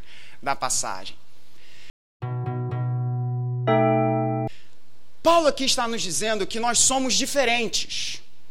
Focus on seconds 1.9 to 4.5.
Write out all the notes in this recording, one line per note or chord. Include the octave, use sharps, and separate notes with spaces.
B2
B2
B2
A3 D#4 A4 E5 G5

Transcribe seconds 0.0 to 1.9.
da passagem.